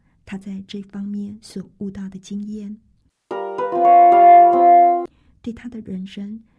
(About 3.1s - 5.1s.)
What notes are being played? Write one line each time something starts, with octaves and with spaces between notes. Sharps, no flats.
G3 A#4
B4
C4 F4
C#5
G3 F5
C4 F4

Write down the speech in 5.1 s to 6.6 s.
对他的人生